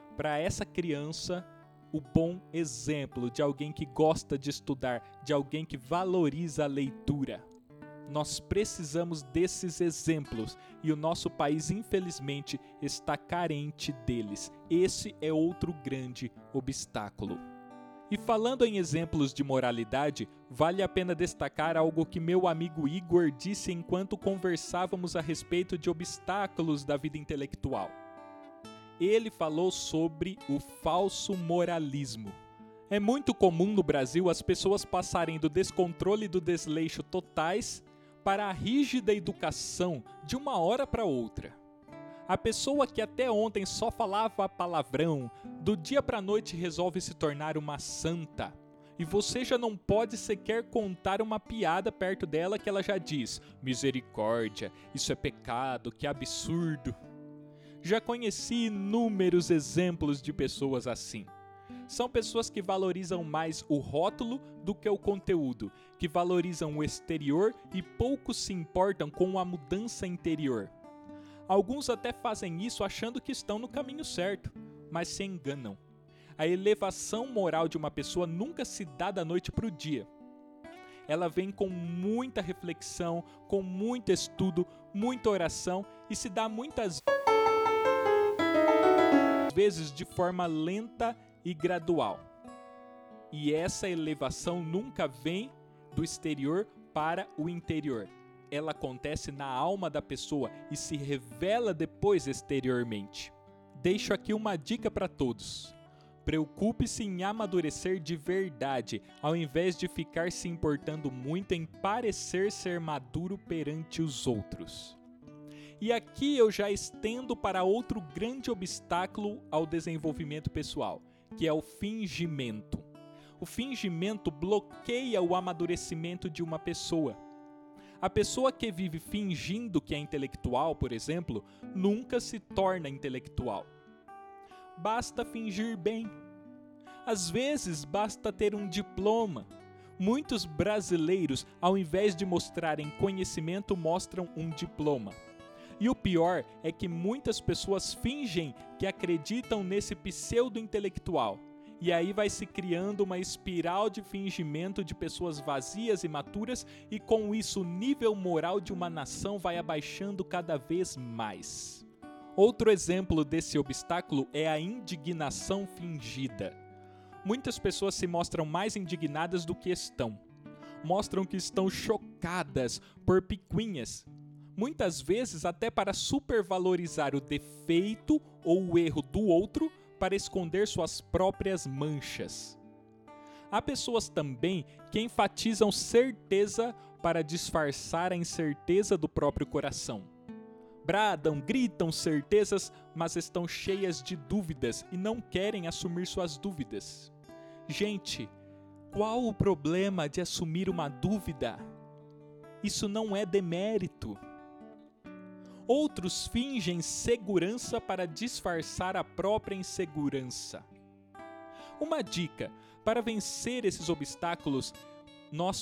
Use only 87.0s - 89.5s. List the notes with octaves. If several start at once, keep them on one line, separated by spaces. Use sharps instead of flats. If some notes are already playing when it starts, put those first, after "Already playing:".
C#5
A4
A4
A4
C5
G#4
E4
D#4
A4
F#4
E4
C#4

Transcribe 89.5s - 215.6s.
vezes de forma lenta e gradual. E essa elevação nunca vem do exterior para o interior. Ela acontece na alma da pessoa e se revela depois exteriormente. Deixo aqui uma dica para todos. Preocupe-se em amadurecer de verdade, ao invés de ficar se importando muito em parecer ser maduro perante os outros. E aqui eu já estendo para outro grande obstáculo ao desenvolvimento pessoal, que é o fingimento. O fingimento bloqueia o amadurecimento de uma pessoa. A pessoa que vive fingindo que é intelectual, por exemplo, nunca se torna intelectual basta fingir bem. Às vezes basta ter um diploma. Muitos brasileiros, ao invés de mostrarem conhecimento, mostram um diploma. E o pior é que muitas pessoas fingem que acreditam nesse pseudo-intelectual. E aí vai se criando uma espiral de fingimento de pessoas vazias e maturas, e com isso o nível moral de uma nação vai abaixando cada vez mais. Outro exemplo desse obstáculo é a indignação fingida. Muitas pessoas se mostram mais indignadas do que estão. Mostram que estão chocadas por picuinhas. Muitas vezes até para supervalorizar o defeito ou o erro do outro para esconder suas próprias manchas. Há pessoas também que enfatizam certeza para disfarçar a incerteza do próprio coração bradam, gritam certezas, mas estão cheias de dúvidas e não querem assumir suas dúvidas. Gente, qual o problema de assumir uma dúvida? Isso não é demérito. Outros fingem segurança para disfarçar a própria insegurança. Uma dica: para vencer esses obstáculos, nós